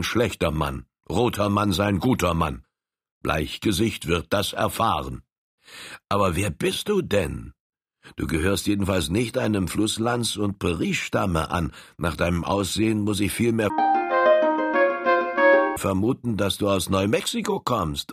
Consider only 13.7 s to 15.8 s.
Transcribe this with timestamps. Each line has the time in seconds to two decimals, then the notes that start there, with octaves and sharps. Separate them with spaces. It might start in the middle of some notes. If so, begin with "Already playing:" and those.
Already playing: D#4
13.78 G5
13.94 F4
14.11 C5 D#5
14.26 D#5
14.42 D#4
14.58 C5
14.74 F4 C#5
14.90 F4
15.05 F4 C5
15.21 F4
15.37 D#4 C#5
15.53 G4